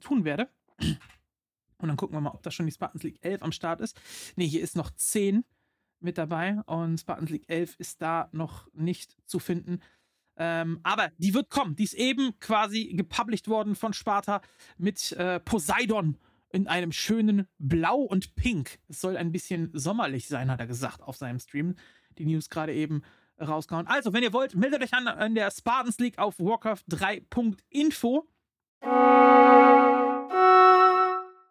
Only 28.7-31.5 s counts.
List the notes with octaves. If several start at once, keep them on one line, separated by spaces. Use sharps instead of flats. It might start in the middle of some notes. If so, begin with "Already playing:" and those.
B3 C#4
F#4 E6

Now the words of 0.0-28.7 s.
tun werde. Und dann gucken wir mal, ob da schon die Spartans League 11 am Start ist. Ne, hier ist noch 10 mit dabei und Spartans League 11 ist da noch nicht zu finden. Ähm, aber die wird kommen. Die ist eben quasi gepublished worden von Sparta mit äh, Poseidon in einem schönen Blau und Pink. Es soll ein bisschen sommerlich sein, hat er gesagt auf seinem Stream. Die News gerade eben rausgehauen. Also, wenn ihr wollt, meldet euch an in der Spartans League auf Warcraft3.info.